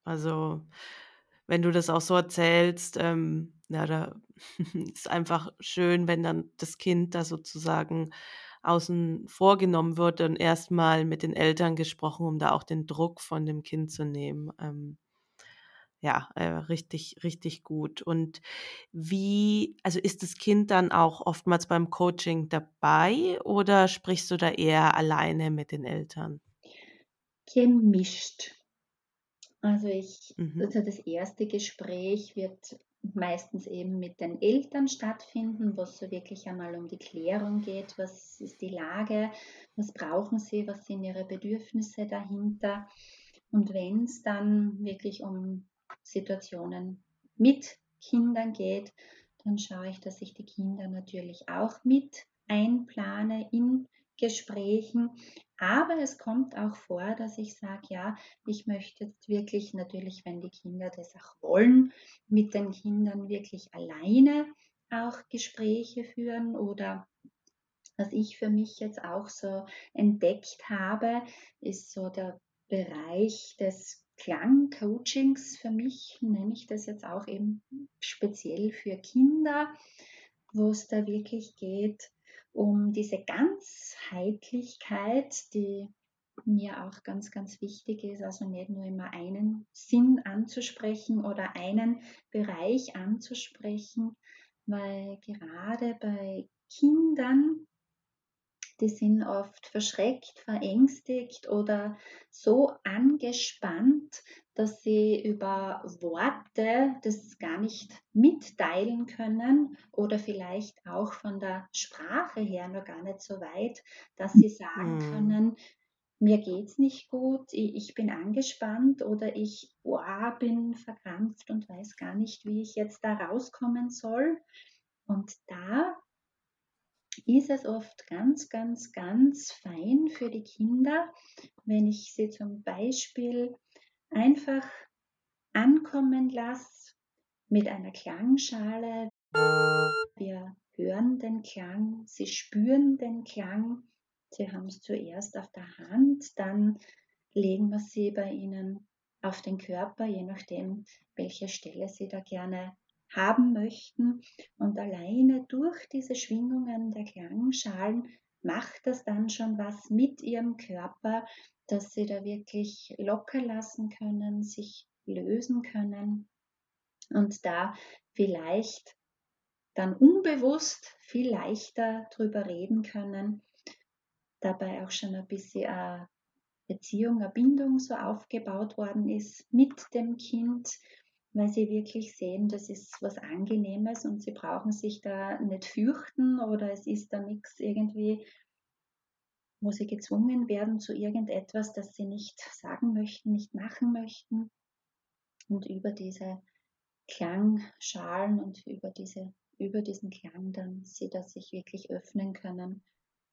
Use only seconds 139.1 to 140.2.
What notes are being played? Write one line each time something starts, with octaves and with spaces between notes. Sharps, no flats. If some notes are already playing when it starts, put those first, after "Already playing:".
D#3 A4 F6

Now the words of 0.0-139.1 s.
Also, wenn du das auch so erzählst, ähm, ja, da ist einfach schön, wenn dann das Kind da sozusagen außen vorgenommen wird und erstmal mit den Eltern gesprochen, um da auch den Druck von dem Kind zu nehmen. Ähm, ja, äh, richtig, richtig gut. Und wie, also ist das Kind dann auch oftmals beim Coaching dabei oder sprichst du da eher alleine mit den Eltern? gemischt. Also ich, mhm. also das erste Gespräch wird meistens eben mit den Eltern stattfinden, wo es so wirklich einmal um die Klärung geht, was ist die Lage, was brauchen sie, was sind ihre Bedürfnisse dahinter. Und wenn es dann wirklich um Situationen mit Kindern geht, dann schaue ich, dass ich die Kinder natürlich auch mit einplane in Gesprächen. Aber es kommt auch vor, dass ich sage, ja, ich möchte jetzt wirklich natürlich, wenn die Kinder das auch wollen, mit den Kindern wirklich alleine auch Gespräche führen oder was ich für mich jetzt auch so entdeckt habe, ist so der Bereich des Klangcoachings für mich, nenne ich das jetzt auch eben speziell für Kinder, wo es da wirklich geht, um diese Ganzheitlichkeit, die mir auch ganz, ganz wichtig ist, also nicht nur immer einen Sinn anzusprechen oder einen Bereich anzusprechen, weil gerade bei Kindern die sind oft verschreckt, verängstigt oder so angespannt, dass sie über Worte das gar nicht mitteilen können oder vielleicht auch von der Sprache her noch gar nicht so weit, dass sie sagen mhm. können, mir geht's nicht gut, ich bin angespannt oder ich oh, bin verkrampft und weiß gar nicht, wie ich jetzt da rauskommen soll. Und da ist es oft ganz, ganz, ganz fein für die Kinder, wenn ich sie zum Beispiel einfach ankommen lasse, mit einer Klangschale.